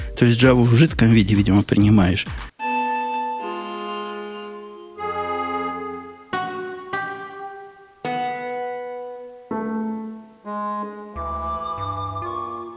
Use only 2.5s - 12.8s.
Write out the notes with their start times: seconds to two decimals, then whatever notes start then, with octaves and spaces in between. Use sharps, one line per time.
2.60 B3 A5
3.39 G#3 F4
4.97 F2 G#4
6.33 F#4
6.93 G4
8.05 B3
9.51 A3
10.45 G#3
11.16 D2 E3 D6
11.78 G2
12.22 A#2 F4 C#6 D6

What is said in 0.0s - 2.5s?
То есть Java в жидком виде, видимо, принимаешь,